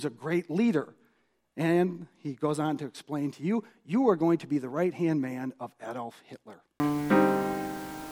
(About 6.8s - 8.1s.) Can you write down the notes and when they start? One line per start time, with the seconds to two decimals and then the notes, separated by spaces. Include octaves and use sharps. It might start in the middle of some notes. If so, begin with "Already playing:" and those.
Already playing: D3
7.10 G3 C4 D#4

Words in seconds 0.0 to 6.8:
a great leader. And he goes on to explain to you, you are going to be the right hand man of Adolf Hitler.